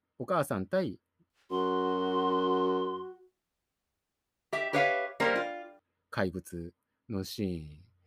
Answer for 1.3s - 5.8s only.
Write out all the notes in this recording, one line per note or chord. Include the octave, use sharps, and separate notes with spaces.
F#2 F#4 C6
G4 E5
G4 B4 C#5 E5 F5
G3 A#3 A#4 C5
F4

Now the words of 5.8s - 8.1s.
怪物のシーン。